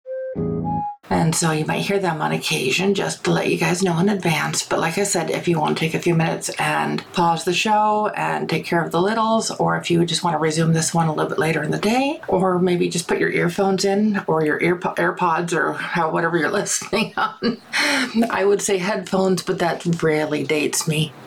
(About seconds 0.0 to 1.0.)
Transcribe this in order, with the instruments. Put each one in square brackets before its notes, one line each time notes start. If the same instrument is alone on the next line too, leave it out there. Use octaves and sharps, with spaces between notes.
[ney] C5
[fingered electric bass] A1 E2 G2 [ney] G#4
[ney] G#5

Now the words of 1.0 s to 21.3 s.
And so you might hear them on occasion just to let you guys know in advance. But like I said, if you want to take a few minutes and pause the show and take care of the littles, or if you just want to resume this one a little bit later in the day, or maybe just put your earphones in or your ear AirPods or how, whatever you're listening on. I would say headphones, but that really dates me.